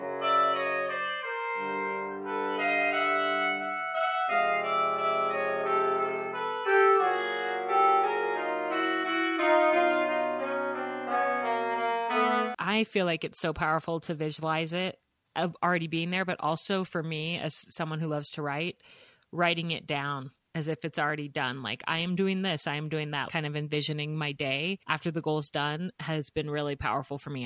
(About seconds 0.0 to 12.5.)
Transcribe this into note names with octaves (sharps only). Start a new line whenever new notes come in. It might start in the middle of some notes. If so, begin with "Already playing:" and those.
Already playing: F#2 C#3 F#3
D5 E5
C#5 D#5
C5 D5
A#4 C5
G2 D3 G3
A4 B4
D#5 F5
E5 F#5
E5 F#5
E5 F#5
C3 F3 G#3 D#5 F5
D5 E5
D5 E5
C#5 D#5
G4 A4
G4 A4
A4 B4
G4 A4
A#2 F#3 F#4 G#4
G4 A4
G#4 A#4
D#4 F4
E4 F#4
E4 F#4
D#4 F4
B2 F#3 D#4 F4
D#4 F4
C#4 D#4
C4 D4
B3 C#4
A#3
A#3
A3 B3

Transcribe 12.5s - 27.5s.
I feel like it's so powerful to visualize it of already being there, but also for me as someone who loves to write, writing it down as if it's already done. Like, I am doing this, I am doing that, kind of envisioning my day after the goal's done has been really powerful for me.